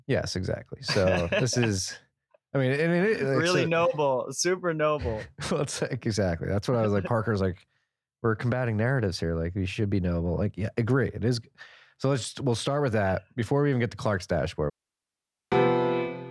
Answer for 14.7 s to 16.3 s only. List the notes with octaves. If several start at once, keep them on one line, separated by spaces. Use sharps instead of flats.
C3 F3 B3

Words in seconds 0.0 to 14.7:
yes, exactly. So this is, I mean, I mean, it, it's really a- noble, super noble. well, it's like exactly. That's what I was like. Parker's like, we're combating narratives here. Like we should be noble. Like, yeah, agree. It is. So let's we'll start with that before we even get to Clark's dashboard.